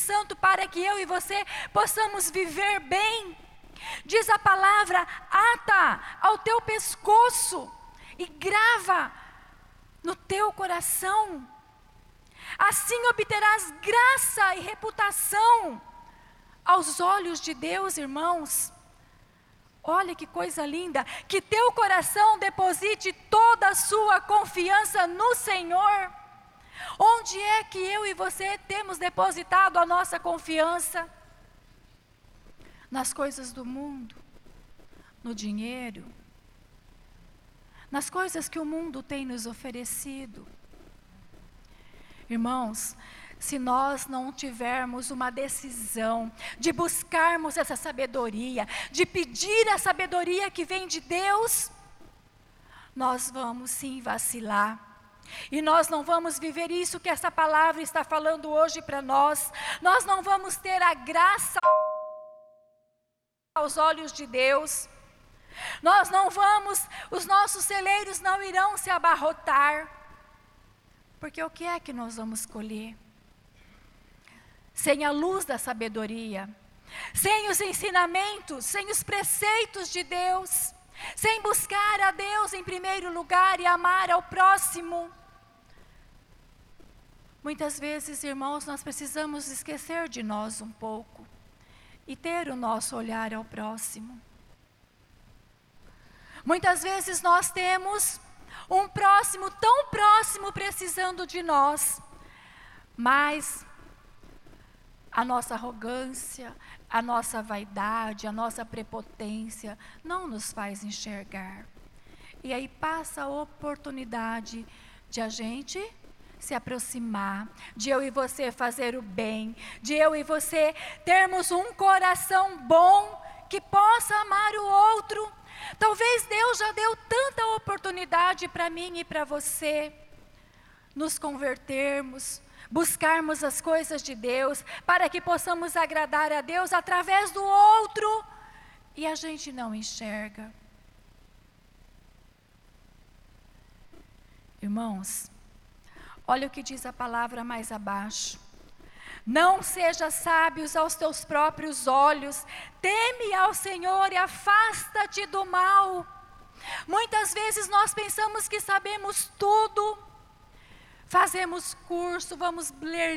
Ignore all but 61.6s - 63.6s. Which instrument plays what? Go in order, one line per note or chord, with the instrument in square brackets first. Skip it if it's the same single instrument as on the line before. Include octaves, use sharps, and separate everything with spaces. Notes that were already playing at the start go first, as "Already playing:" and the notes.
[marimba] D#5 F#5 C6 F6